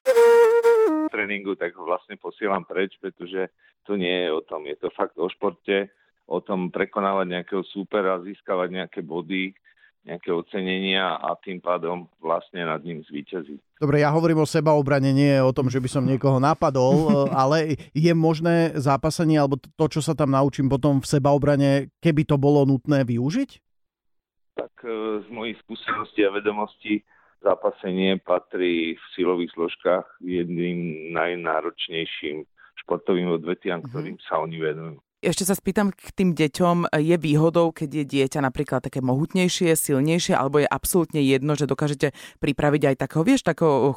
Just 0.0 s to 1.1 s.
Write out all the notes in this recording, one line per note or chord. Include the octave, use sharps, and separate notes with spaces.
C5
A#4
A4
A#4
A#4
A4
D#4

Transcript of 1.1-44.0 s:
tréningu, tak ho vlastne posielam preč, pretože to nie je o tom. Je to fakt o športe, o tom prekonávať nejakého súpera, získavať nejaké body, nejaké ocenenia a tým pádom vlastne nad ním zvíťaziť. Dobre, ja hovorím o sebaobrane, nie o tom, že by som niekoho napadol, ale je možné zápasenie alebo to, čo sa tam naučím potom v sebaobrane, keby to bolo nutné využiť? Tak e, z mojich skúseností a vedomostí zápasenie patrí v silových zložkách jedným najnáročnejším športovým odvetiam, mhm. ktorým sa oni venujú. Ešte sa spýtam k tým deťom, je výhodou, keď je dieťa napríklad také mohutnejšie, silnejšie, alebo je absolútne jedno, že dokážete pripraviť aj takého, vieš, takého